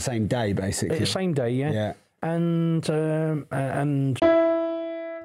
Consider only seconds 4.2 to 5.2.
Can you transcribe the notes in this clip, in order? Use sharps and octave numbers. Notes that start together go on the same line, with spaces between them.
E4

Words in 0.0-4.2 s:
same day, basically. The same day, yeah. Yeah. And um, uh, and